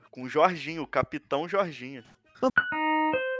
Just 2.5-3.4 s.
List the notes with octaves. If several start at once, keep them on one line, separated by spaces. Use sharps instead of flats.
F#6
D#4
C5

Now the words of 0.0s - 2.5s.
Com o Jorginho, o capitão Jorginho. Mas